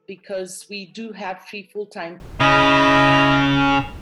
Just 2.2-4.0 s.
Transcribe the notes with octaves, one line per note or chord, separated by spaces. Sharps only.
C#3 C#4 E4 D#5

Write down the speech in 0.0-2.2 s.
because we do have three full time